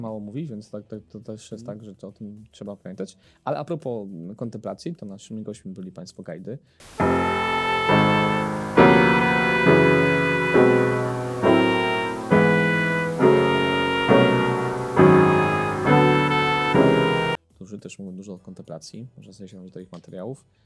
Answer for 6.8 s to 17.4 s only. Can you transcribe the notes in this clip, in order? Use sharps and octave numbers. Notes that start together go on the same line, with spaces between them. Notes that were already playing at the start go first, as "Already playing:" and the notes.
F1 F2 C3 A4
G#1 G#2 D#3
D2 C3 F3 A#3 C#4 B4
B4
F#2 C#3 E3
B1 B2 G#3 C4
A2 F#3 A3 C4 E4 A#4
G#2 E3 G#3 B3 E4 B4
F#1 F#2 C#3 F#3 A3 A#4
C2 B2 F#3 A3 C#4
G#1 F#2 D#3 F#3 G#4
D2 D3 F#3 B3 A4
A4
C#2 C3 E3 G#3 C#4 A#4